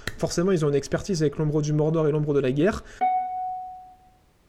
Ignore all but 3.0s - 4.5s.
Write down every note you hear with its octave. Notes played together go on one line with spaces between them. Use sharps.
F#5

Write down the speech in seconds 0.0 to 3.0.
Forcément, ils ont une expertise avec l'ombre du Mordor et l'ombre de la guerre.